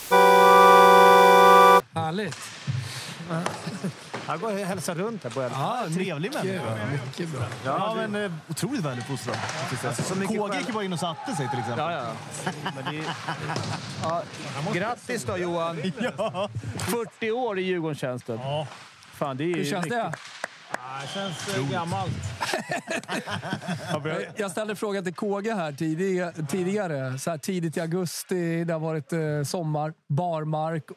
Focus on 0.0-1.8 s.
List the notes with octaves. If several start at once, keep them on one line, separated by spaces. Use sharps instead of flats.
F#3 G4 B4 D6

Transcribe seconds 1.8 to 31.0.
Härligt. Han går och hälsar runt här på. Ja, Trevlig människa. Mycket bra. Ja, men eh, otroligt väluppfostrad. Alltså, så mycket KG själv- gick ju bara in och satte sig till exempel. Ja, ja. Men det... ja. Grattis då Johan! 40 år i Djurgårdstjänsten. Ja, Fan, det är Hur känns det? Det känns eh, gammalt. Jag- ställde frågan till KG här tidiga, tidigare. Så här tidigt i augusti, det har varit eh, sommar, barmark.